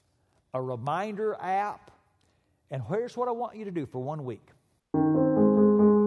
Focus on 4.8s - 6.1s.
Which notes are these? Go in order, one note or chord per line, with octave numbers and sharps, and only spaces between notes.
D#3
C4
G#3
G#3
G#3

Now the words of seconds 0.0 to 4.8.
a reminder app. And here's what I want you to do for one week